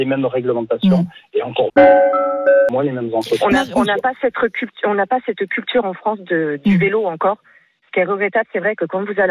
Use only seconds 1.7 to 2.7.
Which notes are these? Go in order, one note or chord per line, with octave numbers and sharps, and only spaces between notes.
C#4 D4 C#5 F#5 G#5
E6
C#5